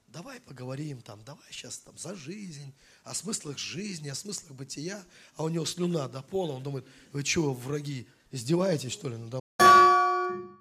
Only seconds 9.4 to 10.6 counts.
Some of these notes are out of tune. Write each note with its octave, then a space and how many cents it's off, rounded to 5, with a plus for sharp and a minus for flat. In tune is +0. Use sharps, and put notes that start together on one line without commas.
F#4 -40 C#5 +45 G5 +5